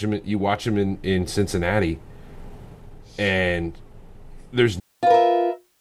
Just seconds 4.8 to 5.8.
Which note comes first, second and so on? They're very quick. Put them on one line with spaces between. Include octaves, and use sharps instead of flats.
F4 B4 A#4 E5